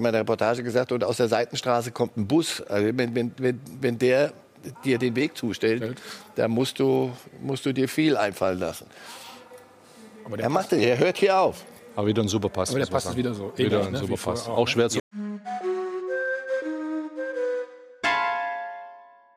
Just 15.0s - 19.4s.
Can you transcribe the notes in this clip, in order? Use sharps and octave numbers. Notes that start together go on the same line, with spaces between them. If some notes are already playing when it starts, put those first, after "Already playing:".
G#3
F#5
F#4
C5
C5
D#4
C5
B4
C#5 F5 G#5 A5 B5 C6